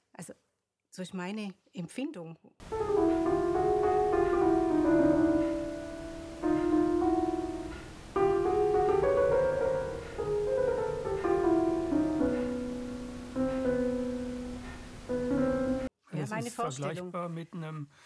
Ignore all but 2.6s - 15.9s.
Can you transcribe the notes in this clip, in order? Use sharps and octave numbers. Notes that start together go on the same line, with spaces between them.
A4
G#4
G4
E4 F#4
F4 G4
F#4 G#4
F#4 G#4
F4 G4
G4
E4 F#4
D#4 F4
D4 E4
C#4 D#4
D4 E4
D#4 F4
D#4 F4
E4 F#4
F4 G4
F#4 G#4
F#4 G#4
G4 A4
B4 C#5
B4 C#5
A#4 C5
C#5
A#4 C5
G#4 A#4
C5
B4
A#4
A4 B4
G4 A4
F4 G4
E4 F#4
C#4 D#4
B3 C#4
C4
B3
B3
C#4
C4
C4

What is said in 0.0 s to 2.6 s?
Also so ist meine Empfindung.